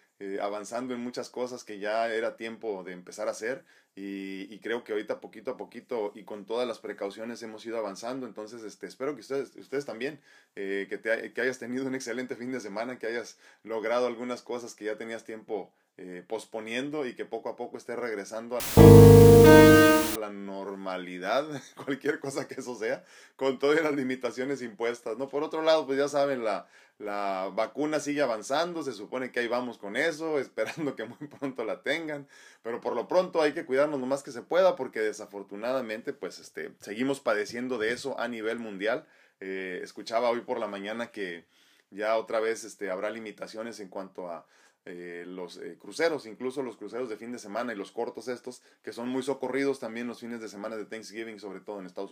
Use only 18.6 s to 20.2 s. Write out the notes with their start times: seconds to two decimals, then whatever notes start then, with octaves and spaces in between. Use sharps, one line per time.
18.77 G#1 A3 A#3 E4
19.45 D#4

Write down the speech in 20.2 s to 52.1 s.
la normalidad, cualquier cosa que eso sea, con todas las limitaciones impuestas, ¿no? Por otro lado, pues ya saben, la, la vacuna sigue avanzando, se supone que ahí vamos con eso, esperando que muy pronto la tengan, pero por lo pronto hay que cuidarnos lo más que se pueda porque desafortunadamente pues este, seguimos padeciendo de eso a nivel mundial. Eh, escuchaba hoy por la mañana que ya otra vez este, habrá limitaciones en cuanto a eh, los eh, cruceros, incluso los cruceros de fin de semana y los cortos estos, que son muy socorridos también los fines de semana de Thanksgiving, sobre todo en Estados